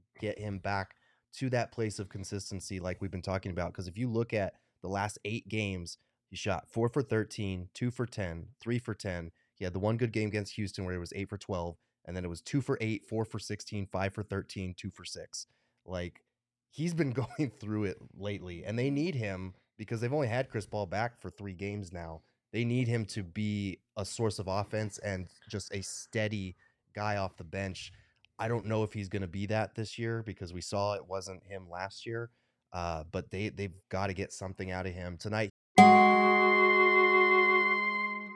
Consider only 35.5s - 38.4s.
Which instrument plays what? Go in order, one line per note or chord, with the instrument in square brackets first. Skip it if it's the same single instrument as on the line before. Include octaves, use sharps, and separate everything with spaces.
[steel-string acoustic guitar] G#3 [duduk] F#4 [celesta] F#5 [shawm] C6